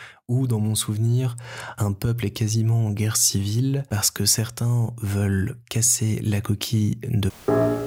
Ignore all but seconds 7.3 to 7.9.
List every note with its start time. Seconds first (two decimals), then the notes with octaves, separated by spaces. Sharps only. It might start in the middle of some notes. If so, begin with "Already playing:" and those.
7.48 A#1 G#4